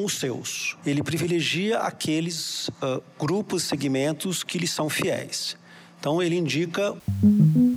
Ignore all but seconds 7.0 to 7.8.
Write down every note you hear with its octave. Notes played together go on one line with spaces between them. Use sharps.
G2
G#3
D#3
B3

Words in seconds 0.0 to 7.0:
os seus. Ele privilegia aqueles uh, grupos, segmentos que lhe são fiéis. Então ele indica